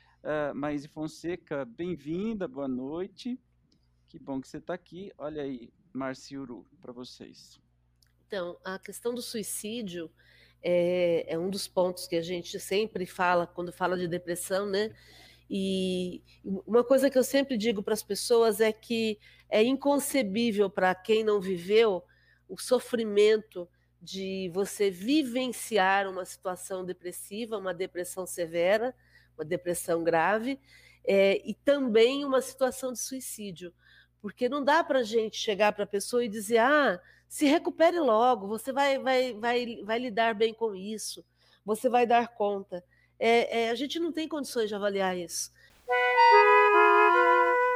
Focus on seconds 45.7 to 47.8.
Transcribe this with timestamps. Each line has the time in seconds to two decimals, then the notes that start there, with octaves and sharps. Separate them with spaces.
45.89 B4 F#5
46.16 A#5
46.30 G#4
46.43 B5
46.71 F4 B5
47.13 B4